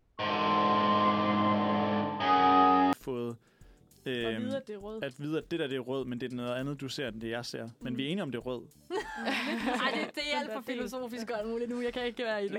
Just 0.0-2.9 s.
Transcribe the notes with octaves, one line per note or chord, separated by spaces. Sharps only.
G#2 D3 C6
F#2 G#4